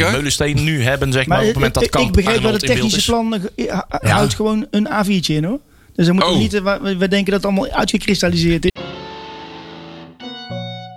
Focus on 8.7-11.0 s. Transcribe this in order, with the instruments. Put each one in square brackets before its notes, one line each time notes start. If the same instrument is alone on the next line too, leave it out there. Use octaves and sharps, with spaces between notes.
[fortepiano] C#2 F#2 F3 [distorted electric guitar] C#5 F5
[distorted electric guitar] E2 A4
[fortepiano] A#3 B3 [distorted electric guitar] F#5
[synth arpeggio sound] A#2 F3 C#5